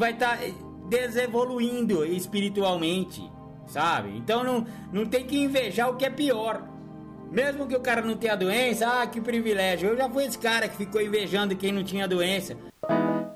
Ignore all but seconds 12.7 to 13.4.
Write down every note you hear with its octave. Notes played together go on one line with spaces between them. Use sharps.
D#5
E3 G#3 B3 D#4 E5
D#5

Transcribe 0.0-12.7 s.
vai estar tá desevoluindo espiritualmente, sabe? Então não, não tem que invejar o que é pior. Mesmo que o cara não tenha doença, ah, que privilégio. Eu já fui esse cara que ficou invejando quem não tinha doença.